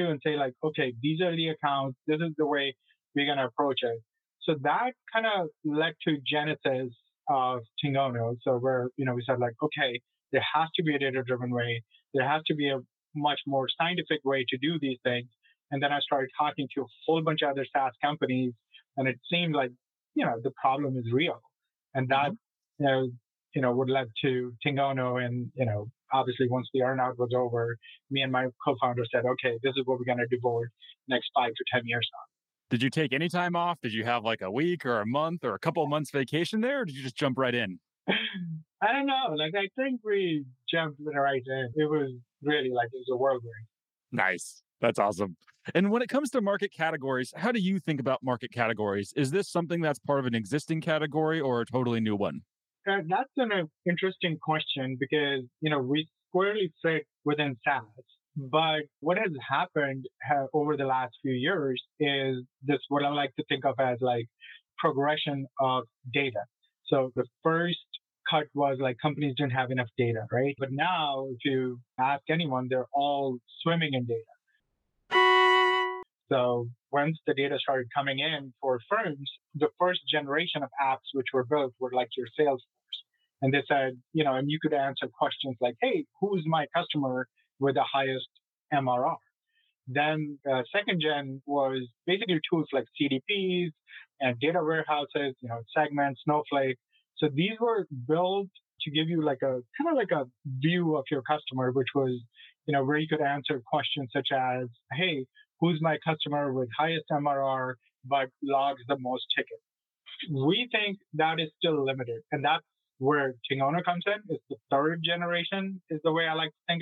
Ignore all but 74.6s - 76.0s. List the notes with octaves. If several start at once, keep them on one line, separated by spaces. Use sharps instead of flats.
F#4 B5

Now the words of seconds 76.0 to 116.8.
So once the data started coming in for firms, the first generation of apps which were built were like your Salesforce. And they said, you know, and you could answer questions like, hey, who's my customer with the highest MRR? Then uh, second gen was basically tools like CDPs and data warehouses, you know, Segment, Snowflake. So these were built to give you like a kind of like a view of your customer, which was, you know, where you could answer questions such as, Hey, who's my customer with highest MRR, but logs the most tickets? We think that is still limited. And that's where Tingono comes in is the third generation is the way I like to think